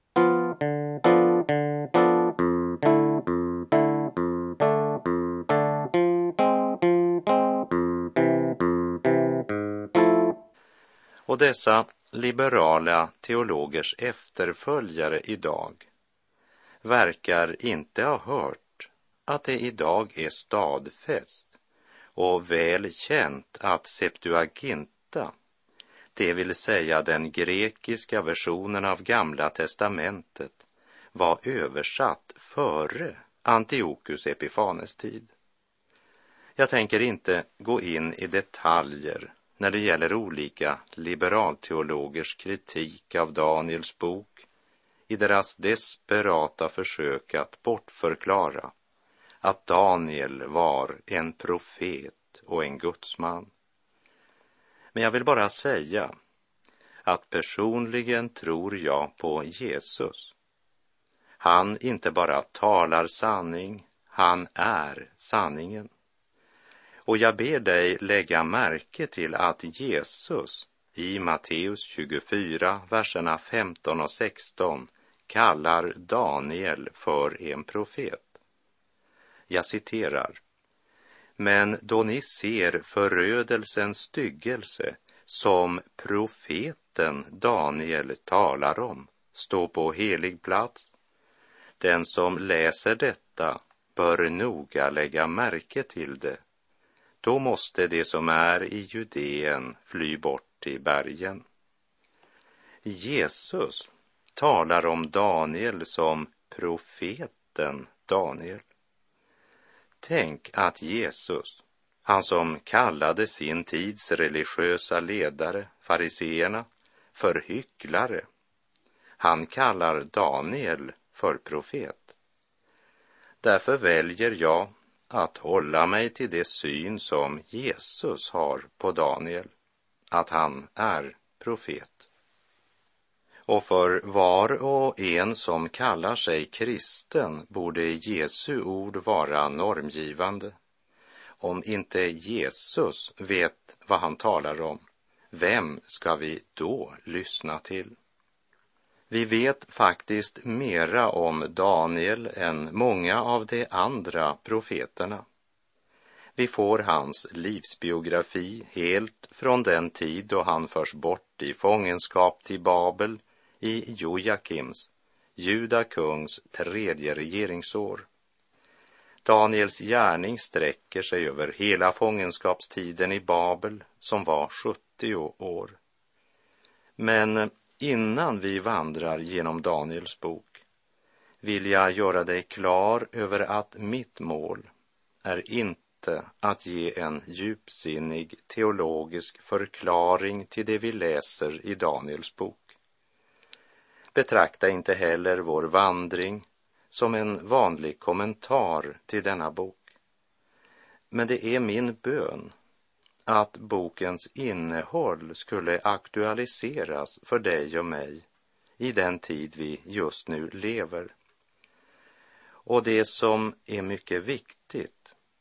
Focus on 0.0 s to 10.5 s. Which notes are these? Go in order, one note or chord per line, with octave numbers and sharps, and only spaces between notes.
F3 B3 F4
D3
F3 B3 D4 A4
D3
F3 B3 D4 A4
F2
D3 A3 E4
F2
D3 A3 E4
F2
D3 A3 D4 A4
F2
D3 A3 D4 A4
F3
G#3 C4
F3
G#3 C4
F2
C3 E3
F2
C3 E3
G#2
F3 A3 E4 A4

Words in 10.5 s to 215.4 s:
Och dessa liberala teologers efterföljare idag verkar inte ha hört att det idag är stadfäst och väl känt att Septuaginta, det vill säga den grekiska versionen av Gamla testamentet, var översatt före Antiochus Epifanes tid. Jag tänker inte gå in i detaljer när det gäller olika liberalteologers kritik av Daniels bok i deras desperata försök att bortförklara att Daniel var en profet och en gudsman. Men jag vill bara säga att personligen tror jag på Jesus. Han inte bara talar sanning, han är sanningen. Och jag ber dig lägga märke till att Jesus i Matteus 24, verserna 15 och 16 kallar Daniel för en profet. Jag citerar. Men då ni ser förödelsens styggelse som profeten Daniel talar om, stå på helig plats. Den som läser detta bör noga lägga märke till det då måste det som är i Judeen fly bort till bergen. Jesus talar om Daniel som profeten Daniel. Tänk att Jesus, han som kallade sin tids religiösa ledare, fariseerna, för hycklare, Han kallar Daniel för profet. Därför väljer jag att hålla mig till det syn som Jesus har på Daniel, att han är profet. Och för var och en som kallar sig kristen borde Jesu ord vara normgivande. Om inte Jesus vet vad han talar om, vem ska vi då lyssna till? Vi vet faktiskt mera om Daniel än många av de andra profeterna. Vi får hans livsbiografi helt från den tid då han förs bort i fångenskap till Babel i Jojakims, Juda kungs tredje regeringsår. Daniels gärning sträcker sig över hela fångenskapstiden i Babel som var 70 år. Men innan vi vandrar genom Daniels bok vill jag göra dig klar över att mitt mål är inte att ge en djupsinnig teologisk förklaring till det vi läser i Daniels bok. Betrakta inte heller vår vandring som en vanlig kommentar till denna bok. Men det är min bön att bokens innehåll skulle aktualiseras för dig och mig i den tid vi just nu lever. Och det som är mycket viktigt,